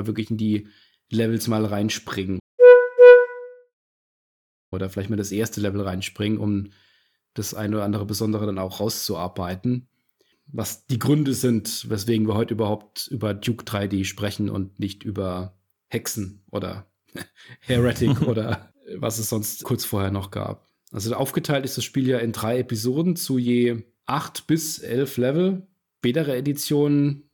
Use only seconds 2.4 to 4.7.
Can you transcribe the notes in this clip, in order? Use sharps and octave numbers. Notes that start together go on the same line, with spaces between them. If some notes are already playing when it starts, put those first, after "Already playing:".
B4
B4